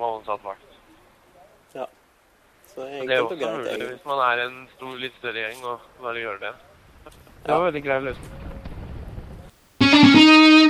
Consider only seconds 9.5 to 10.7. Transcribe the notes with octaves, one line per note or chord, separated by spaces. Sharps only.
C#4
D4
C#4
D#4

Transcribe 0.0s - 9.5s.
man satt vakt. Så Det er også greit, mulig egentlig. hvis man er en stor, litt større gjeng og bare gjør det. Det var veldig grei løsning.